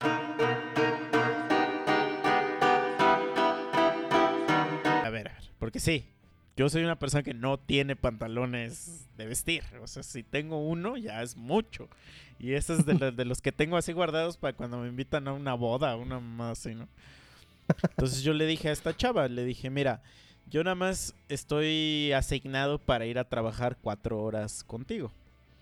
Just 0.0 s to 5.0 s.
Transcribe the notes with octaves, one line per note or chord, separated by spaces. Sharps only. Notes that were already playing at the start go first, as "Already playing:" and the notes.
B2 A#3 D#4 A#4
B2 A#3 D#4 A#4
B2 A#3 D#4 A#4
B2 A#3 D#4 A#4
G#3 B3 D#4 G4
G#3 B3 D#4 G4
G#3 B3 D#4 G4
G#3 B3 D#4 G4
G3 B3 E4 G4
G3 B3 E4 G4
G3 B3 E4 G4
G3 B3 E4 G4
D#3 G3 B3 D#4
D#3 G3 B3 D#4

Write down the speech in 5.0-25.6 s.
a ver, a ver. Porque sí, yo soy una persona que no tiene pantalones de vestir. O sea, si tengo uno, ya es mucho. Y ese es de, lo- de los que tengo así guardados para cuando me invitan a una boda, una más así, ¿no? Entonces yo le dije a esta chava, le dije, mira, yo nada más estoy asignado para ir a trabajar cuatro horas contigo.